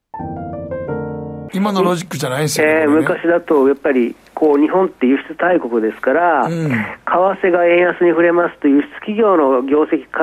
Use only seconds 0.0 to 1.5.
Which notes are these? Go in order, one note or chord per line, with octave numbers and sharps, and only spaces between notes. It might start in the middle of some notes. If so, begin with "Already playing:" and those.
A5
G1 F2 E3 A#3 G5
F5
D5
C5
F2 D3 A3 A#4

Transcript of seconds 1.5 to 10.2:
今のロジックじゃないですよね。えー、昔だと、やっぱり、こう、日本って輸出大国ですから、うん、為替が円安に触れますと、輸出企業の業績